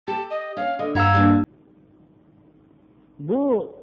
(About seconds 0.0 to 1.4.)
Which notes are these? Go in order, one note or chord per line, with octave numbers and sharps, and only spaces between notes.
G4 A5
D#5
C#4 F5
D3 D#5
G2 E4 F5 F#5 A#5 E6 G#6
G3 A#3 D4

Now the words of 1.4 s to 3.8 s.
Bu